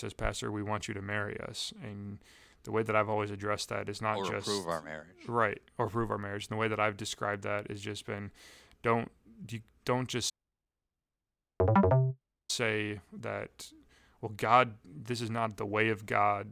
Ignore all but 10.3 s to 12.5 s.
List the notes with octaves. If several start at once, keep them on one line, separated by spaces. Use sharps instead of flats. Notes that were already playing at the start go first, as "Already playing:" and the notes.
F#2
A2
G3
F#2
C3